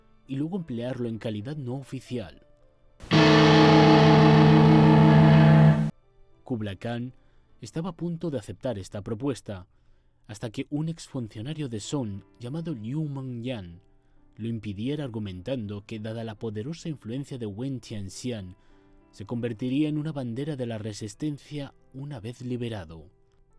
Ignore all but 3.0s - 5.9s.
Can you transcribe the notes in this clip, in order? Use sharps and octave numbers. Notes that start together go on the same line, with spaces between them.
D#3 A3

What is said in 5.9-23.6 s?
Kublai Khan estaba a punto de aceptar esta propuesta, hasta que un exfuncionario de Son llamado Liu Mengyan lo impidiera argumentando que, dada la poderosa influencia de Wen Tianxian, se convertiría en una bandera de la resistencia una vez liberado.